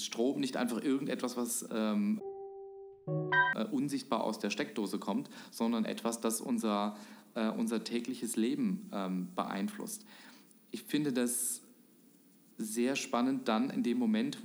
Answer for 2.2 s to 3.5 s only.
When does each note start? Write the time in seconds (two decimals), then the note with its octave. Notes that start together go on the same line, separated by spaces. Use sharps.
2.21 G4
3.07 D#3 F#4 C#5
3.32 F#5 B5 G6 A#6